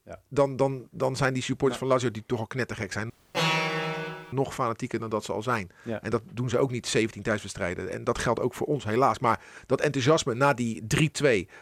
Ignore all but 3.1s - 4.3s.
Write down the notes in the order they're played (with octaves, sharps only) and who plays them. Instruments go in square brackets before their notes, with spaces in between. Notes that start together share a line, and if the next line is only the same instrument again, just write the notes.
[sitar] D#3 E3 F#3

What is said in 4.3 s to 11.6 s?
Nog fanatieker dan dat ze al zijn. Ja. En dat doen ze ook niet 17 thuiswedstrijden. En dat geldt ook voor ons helaas. Maar dat enthousiasme na die 3-2.